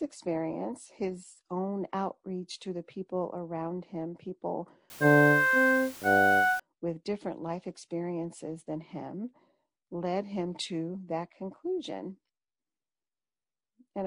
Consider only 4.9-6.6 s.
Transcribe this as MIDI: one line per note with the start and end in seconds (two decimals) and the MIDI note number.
5.02 5.39 50
5.02 5.84 72
5.54 5.86 60
6.04 6.39 43
6.04 6.54 78